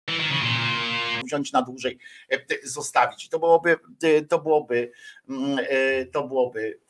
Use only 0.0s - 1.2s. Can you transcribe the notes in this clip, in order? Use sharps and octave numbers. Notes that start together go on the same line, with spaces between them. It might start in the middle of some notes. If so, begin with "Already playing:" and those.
E3
D#3
C#3
A#2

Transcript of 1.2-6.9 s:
wziąć na dłużej, zostawić. To byłoby, to byłoby, to byłoby